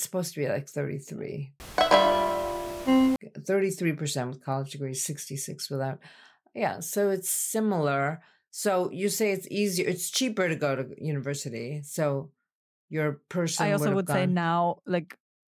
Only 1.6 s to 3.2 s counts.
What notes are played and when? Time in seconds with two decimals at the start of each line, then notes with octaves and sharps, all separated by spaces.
1.78 E5 F#5
1.91 G3 F4 E5
2.87 C4